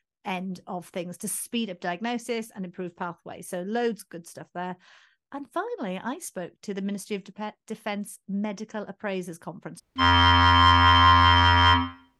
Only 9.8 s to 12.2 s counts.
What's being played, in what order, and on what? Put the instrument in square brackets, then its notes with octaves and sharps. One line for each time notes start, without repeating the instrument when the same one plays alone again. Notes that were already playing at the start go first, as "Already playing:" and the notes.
[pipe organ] F2 C6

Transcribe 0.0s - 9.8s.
end of things to speed up diagnosis and improve pathways. So loads of good stuff there. And finally, I spoke to the Ministry of De- Defence Medical Appraisers Conference.